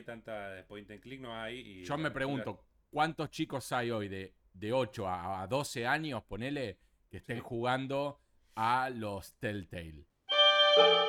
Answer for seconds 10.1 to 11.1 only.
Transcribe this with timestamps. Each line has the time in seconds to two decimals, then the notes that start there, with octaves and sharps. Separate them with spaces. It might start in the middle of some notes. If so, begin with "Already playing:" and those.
10.29 D5 G5 G7
10.77 A4 A#4 G#5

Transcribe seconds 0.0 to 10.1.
tanta point and click, no hay. Yo me pregunto, ¿cuántos chicos hay hoy de, de 8 a, 12 años, ponele, que estén jugando a los Telltale?